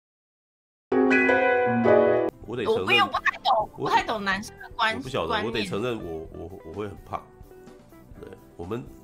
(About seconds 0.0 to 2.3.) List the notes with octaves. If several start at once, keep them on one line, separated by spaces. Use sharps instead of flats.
C4 F#4 G#4 A#4
F#6 G#6 B6 D7 D#7
B4 C5 F#5
A#2
E4 F#4 G#4 B4 D5 D#5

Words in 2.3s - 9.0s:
我得承认，我不太懂，不太懂男生的关系。我不晓得，我得承认我，我我我会很怕。对，我们